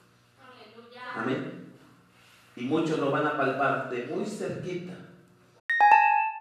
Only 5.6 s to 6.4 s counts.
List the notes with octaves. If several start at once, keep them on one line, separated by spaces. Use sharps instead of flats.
A#6
G#5
A5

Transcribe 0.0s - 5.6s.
Amén. Y muchos lo van a palpar de muy cerquita,